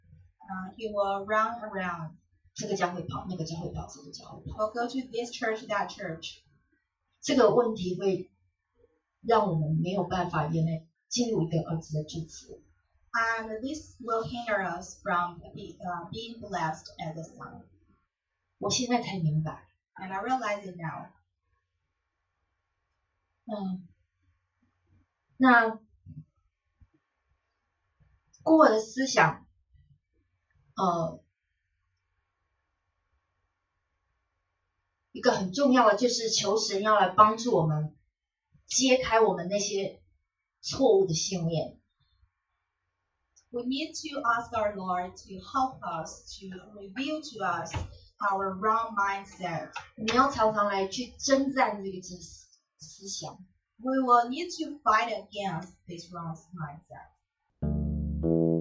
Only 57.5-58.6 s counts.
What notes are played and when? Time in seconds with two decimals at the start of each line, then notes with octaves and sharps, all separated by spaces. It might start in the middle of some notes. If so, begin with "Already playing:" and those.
57.62 D2 F3
58.23 E2 E3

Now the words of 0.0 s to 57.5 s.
，Uh, he will run around. 这个教会跑，那个教会跑，这个教会跑。Or go to this church, that church. 这个问题会让我们没有办法原来进入一个儿子的支持。And this will hinder us from be, uh, being blessed as a son. 我现在才明白，And I realize it now. 嗯，那孤儿的思想，呃，一个很重要的就是求神要来帮助我们揭开我们那些错误的信念。We need to ask our Lord to help us to reveal to us our wrong mindset. 我们要常常来去征战这个思思想。We will need to fight against this wrong mindset.